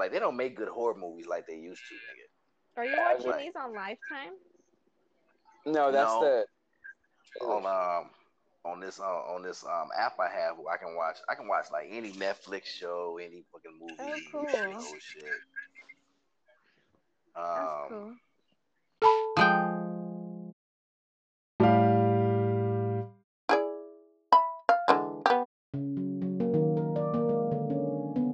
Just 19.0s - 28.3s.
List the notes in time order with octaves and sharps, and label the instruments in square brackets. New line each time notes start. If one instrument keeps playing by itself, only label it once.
[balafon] A4 A5 B5
[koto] F3 G#3 G5
[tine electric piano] A2 [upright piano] G3 G4 F5
[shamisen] E4 G#4 D5
E5 B5
F5
D3 E3 G#3
B3 G4
[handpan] C#3
F#3
F#3
A#3
D#3
A#4
D5
A#3
G#3
D3
C#4
B3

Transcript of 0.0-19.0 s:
Like they don't make good horror movies like they used to, nigga. Are you watching like- these on Lifetime? No, that's No. the. On um on this uh, on this um app I have, where I can watch I can watch like any Netflix show, any fucking movie, Oh, cool. show, shit. That's Um, cool.